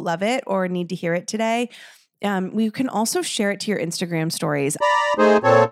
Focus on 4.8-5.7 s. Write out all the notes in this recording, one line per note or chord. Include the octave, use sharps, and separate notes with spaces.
D5 A#5 B5
A3 D#4 G#4 C5
A#2 C4 A4 C#5